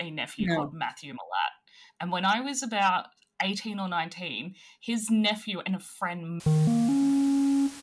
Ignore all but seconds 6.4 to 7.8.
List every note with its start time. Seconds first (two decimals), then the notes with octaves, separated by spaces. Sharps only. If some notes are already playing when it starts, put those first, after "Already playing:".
6.46 D#3
6.67 A#3
6.89 C#4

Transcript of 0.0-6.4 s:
a nephew No. called Matthew Milat, and when I was about eighteen or nineteen, his nephew and a friend